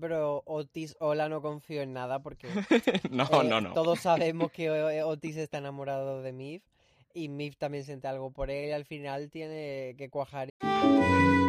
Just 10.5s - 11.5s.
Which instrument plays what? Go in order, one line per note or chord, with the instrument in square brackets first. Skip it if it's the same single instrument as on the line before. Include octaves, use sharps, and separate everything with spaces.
[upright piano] A3 [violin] G4
[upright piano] C#4 E4 G#4 C#5
[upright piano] F#2 [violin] B4
[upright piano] C#3 F#3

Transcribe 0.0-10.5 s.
pero Otis, hola, no confío en nada porque No, eh, no, no. todos sabemos que Otis está enamorado de Miv y Miv también siente algo por él y al final tiene que cuajar